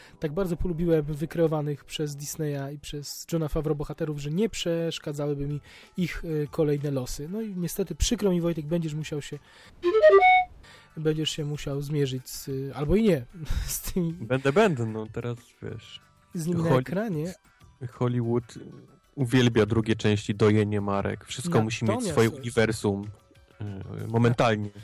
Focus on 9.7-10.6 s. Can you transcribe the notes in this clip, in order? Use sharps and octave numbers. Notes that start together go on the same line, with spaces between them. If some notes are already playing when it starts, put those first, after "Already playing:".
F4
A4
D#5
G4
F#5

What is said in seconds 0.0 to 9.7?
tak bardzo polubiłem wykreowanych przez Disneya i przez Johna Favreau bohaterów, że nie przeszkadzałyby mi ich y, kolejne losy. No i niestety przykro mi, Wojtek, będziesz musiał się